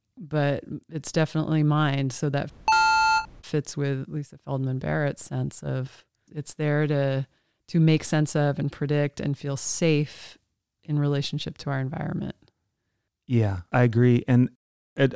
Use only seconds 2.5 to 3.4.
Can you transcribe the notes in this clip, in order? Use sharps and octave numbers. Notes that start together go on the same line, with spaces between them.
A5 F6